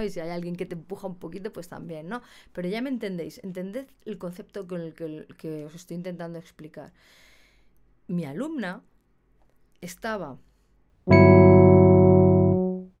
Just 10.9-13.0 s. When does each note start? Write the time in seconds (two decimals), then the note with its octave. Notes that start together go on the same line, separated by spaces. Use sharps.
11.09 G1 F#3 E4 C#7